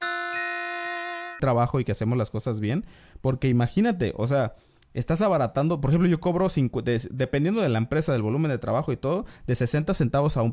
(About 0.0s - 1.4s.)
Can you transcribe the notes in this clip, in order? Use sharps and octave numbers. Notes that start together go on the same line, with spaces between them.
F4 E6 F#6 A6
A#6 D#7
A#6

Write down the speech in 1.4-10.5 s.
trabajo y que hacemos las cosas bien, porque imagínate, o sea, estás abaratando, por ejemplo, yo cobro, dependiendo de la empresa, del volumen de trabajo y todo, de 60 centavos a un